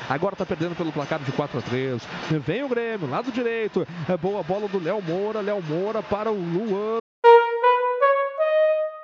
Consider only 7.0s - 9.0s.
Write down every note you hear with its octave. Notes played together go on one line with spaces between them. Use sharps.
A#4
B4
C#5
D#5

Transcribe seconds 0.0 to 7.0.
Agora está perdendo pelo placar de 4 a 3. Vem o Grêmio, lado direito. É boa bola do Léo Moura. Léo Moura para o Luan.